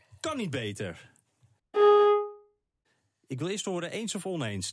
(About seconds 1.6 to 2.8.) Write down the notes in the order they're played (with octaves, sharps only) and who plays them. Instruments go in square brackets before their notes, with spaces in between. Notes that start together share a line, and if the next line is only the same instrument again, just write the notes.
[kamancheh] G#4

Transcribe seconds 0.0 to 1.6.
kan niet beter.